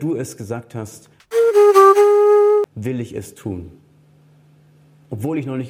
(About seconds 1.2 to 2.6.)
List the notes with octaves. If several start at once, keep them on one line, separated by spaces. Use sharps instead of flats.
A#4
G#4
G4
G#4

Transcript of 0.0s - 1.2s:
du es gesagt hast,